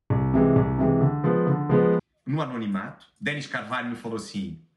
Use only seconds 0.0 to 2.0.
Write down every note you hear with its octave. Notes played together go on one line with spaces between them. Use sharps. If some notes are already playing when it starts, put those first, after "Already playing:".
C2
C3 E3 G#3
C2
C3 E3 G#3
D3
F3 G#3 B3
D3
F3 G#3 B3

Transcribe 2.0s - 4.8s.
no anonimato. Denis Carvalho me falou assim: